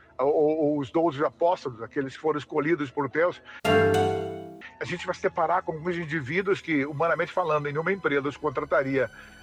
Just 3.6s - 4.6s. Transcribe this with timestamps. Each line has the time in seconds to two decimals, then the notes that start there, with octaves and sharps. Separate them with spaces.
3.65 G2 E3 A3 F5
3.94 F#5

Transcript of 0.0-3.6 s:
ou, os doze apóstolos, aqueles que foram escolhidos por Deus,